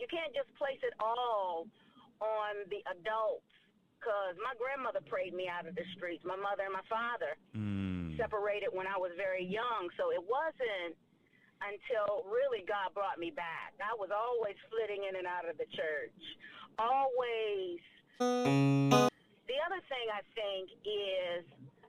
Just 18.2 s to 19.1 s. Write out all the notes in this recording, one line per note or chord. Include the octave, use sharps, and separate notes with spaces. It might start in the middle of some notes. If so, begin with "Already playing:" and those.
Already playing: B3
C#3
G#3 B3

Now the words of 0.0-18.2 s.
You can't just place it all on the adults. Because my grandmother prayed me out of the streets. My mother and my father Mm. separated when I was very young. So it wasn't until really God brought me back. I was always flitting in and out of the church. Always.